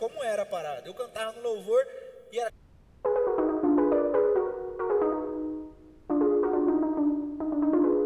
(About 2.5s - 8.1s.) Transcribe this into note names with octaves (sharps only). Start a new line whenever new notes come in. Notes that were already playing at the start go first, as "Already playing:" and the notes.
G#4 B4
G#4 B4
F#4 A#4
D#4 F#4
D#4
D4 F4
G#4 B4
A#4 D5
G#4 B4
F#4 A#4
F#4 A#4
G#4 B4
D#4
D#4
D4 F4
F4 G#4
F#4 A#4
D4 F4
D#4
D#4
D4
D#4
D4
D#4
D4 F4
G#4 B4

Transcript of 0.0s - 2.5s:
como era a parada. Eu cantava no louvor e era